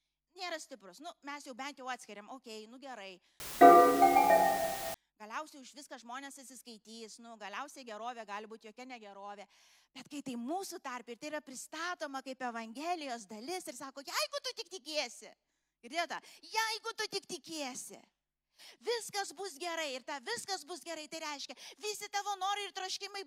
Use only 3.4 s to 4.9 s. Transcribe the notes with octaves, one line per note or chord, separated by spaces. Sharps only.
C#4 F4 G#4 B4 F5
G5
G#5
E5